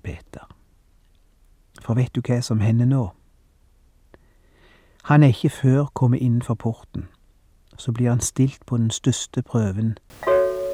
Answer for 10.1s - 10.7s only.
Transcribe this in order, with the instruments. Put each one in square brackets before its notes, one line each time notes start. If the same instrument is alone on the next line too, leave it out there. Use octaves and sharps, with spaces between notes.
[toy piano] F5
F#4 A4 C#5 E5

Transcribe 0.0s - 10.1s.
Peter. For vet du hva som hender nå? Han er ikke før kommet innenfor porten, så blir han stilt på den største prøven